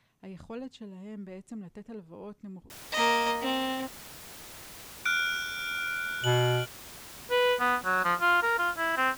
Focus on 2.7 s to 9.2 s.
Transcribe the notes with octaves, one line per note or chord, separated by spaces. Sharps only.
A#3 D#5
C4
F6 F#6 D7
B2 F#7
B4
B3
F#3
F3
F4
A#4
F4
E4
C4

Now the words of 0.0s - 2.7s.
היכולת שלהם בעצם לתת הלוואות נמוכ...